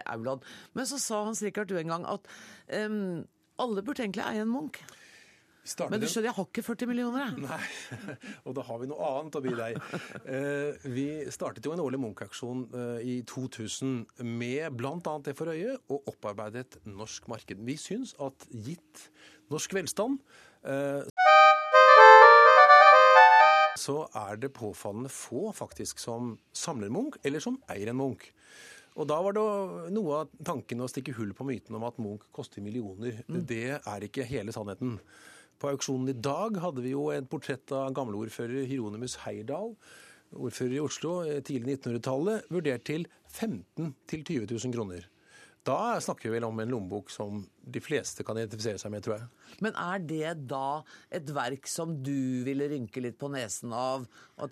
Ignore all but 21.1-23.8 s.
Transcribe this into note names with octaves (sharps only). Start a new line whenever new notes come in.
F#5
D#5 G5
C5 D#5
D5
A4 C5
A#4 D5
C5 D#5
D5 F#5
D5 F#5
D#5 G5
D5
C5 D#5
F#5 A5
A5
D#5 G5